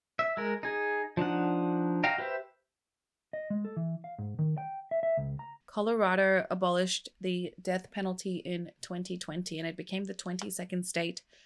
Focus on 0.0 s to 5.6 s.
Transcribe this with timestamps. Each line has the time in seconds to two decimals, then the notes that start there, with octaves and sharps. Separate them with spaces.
0.19 E5
0.37 G#3 A#4
0.63 D#4 G#4
1.17 F3 D4 D#4 F#5
2.04 F#4 D#5 F5 G5 A#5
2.18 G4 B4 C5 E5
3.33 D#5
3.50 G#3
3.65 A4
3.77 E3
4.04 F5
4.19 G#2
4.39 D#3
4.58 G5
4.91 E5
5.03 E5
5.17 C#2
5.39 A#5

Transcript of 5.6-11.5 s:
Colorado abolished the death penalty in 2020 and it became the 22nd state